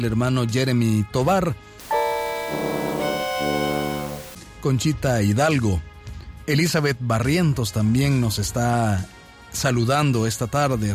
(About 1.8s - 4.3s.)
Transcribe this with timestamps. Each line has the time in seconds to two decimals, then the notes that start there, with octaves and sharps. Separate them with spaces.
1.91 E4 A#4 D5 A5
2.49 D2 D#3 F#3
3.00 C5 D5 F#5
3.39 D2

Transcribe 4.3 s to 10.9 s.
Conchita Hidalgo. Elizabeth Barrientos también nos está saludando esta tarde.